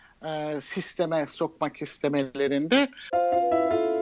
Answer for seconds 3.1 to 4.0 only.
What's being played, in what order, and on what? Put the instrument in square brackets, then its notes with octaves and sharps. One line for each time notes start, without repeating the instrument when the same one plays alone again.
[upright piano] F4 F5 [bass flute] C5
[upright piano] F4 F5
[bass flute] B4
[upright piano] E4 E5
[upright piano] F4 F5 [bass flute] A4